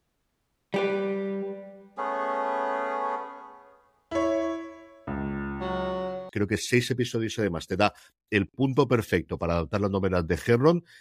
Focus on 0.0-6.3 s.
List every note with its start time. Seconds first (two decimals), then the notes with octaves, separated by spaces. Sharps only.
0.74 G3 G4 B4
1.97 A3 B3 C#4 G#4
4.11 E4 C#5
5.07 C#2
5.60 F#3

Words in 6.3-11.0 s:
Creo que seis episodios además te da el punto perfecto para adaptar las novelas de Herron